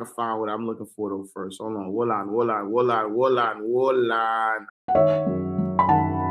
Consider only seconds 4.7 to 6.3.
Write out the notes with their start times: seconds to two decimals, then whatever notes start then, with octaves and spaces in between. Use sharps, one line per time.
4.88 F#5
4.95 D#3 C#5 E5
5.27 F#2
5.58 F#3
5.79 B5
5.89 D#3 F#5 A5